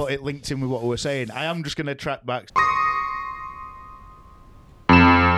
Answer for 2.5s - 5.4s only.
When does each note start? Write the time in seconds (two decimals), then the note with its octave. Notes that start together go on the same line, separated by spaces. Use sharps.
2.56 C6 C#6 D#6 A#6
4.89 F2 E7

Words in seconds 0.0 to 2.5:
thought it linked in with what we were saying. I am just going to track back.